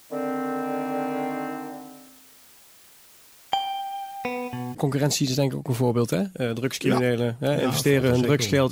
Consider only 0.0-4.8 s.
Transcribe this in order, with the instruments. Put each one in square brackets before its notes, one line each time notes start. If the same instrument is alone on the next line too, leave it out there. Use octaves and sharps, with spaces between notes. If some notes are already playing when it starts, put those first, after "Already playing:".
[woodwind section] D3 D#3 C4
[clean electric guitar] G5
B3
B2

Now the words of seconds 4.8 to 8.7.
concurrentie is denk ik ook een voorbeeld. Hè? Uh, drugscriminelen ja. hè? investeren hun drugsgeld